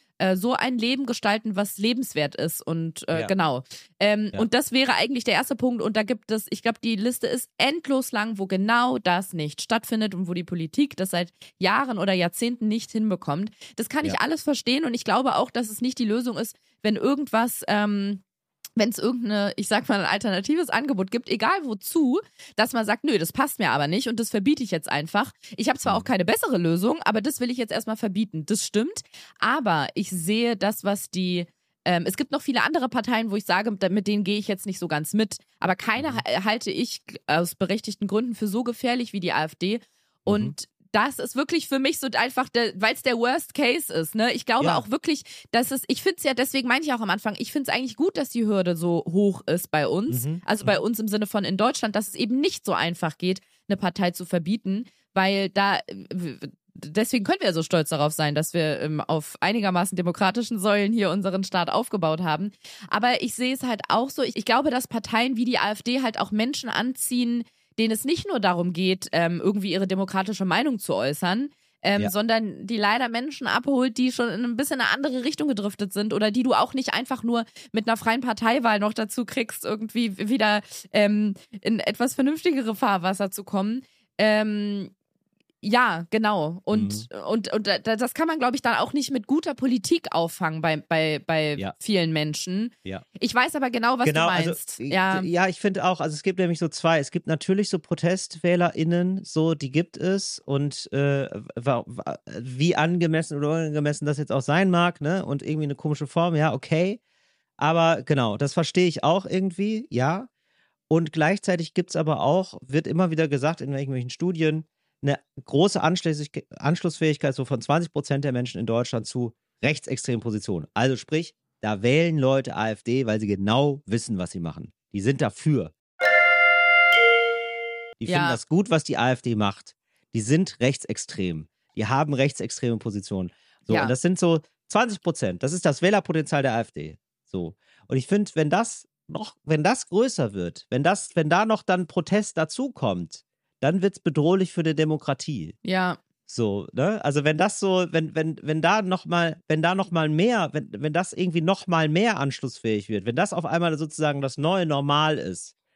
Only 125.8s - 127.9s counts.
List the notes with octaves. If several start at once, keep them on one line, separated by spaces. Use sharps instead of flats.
C5 D#5 F5 A6
A#4 C#7 G7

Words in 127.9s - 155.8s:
Die ja. finden das gut, was die AfD macht. Die sind rechtsextrem. Die haben rechtsextreme Positionen. So, ja. und das sind so 20 Prozent. Das ist das Wählerpotenzial der AfD. So. Und ich finde, wenn das noch, wenn das größer wird, wenn das, wenn da noch dann Protest dazukommt, dann wird es bedrohlich für die Demokratie. Ja. So, ne? Also wenn das so, wenn, wenn, wenn da nochmal, wenn da nochmal mehr, wenn, wenn das irgendwie nochmal mehr anschlussfähig wird, wenn das auf einmal sozusagen das neue Normal ist,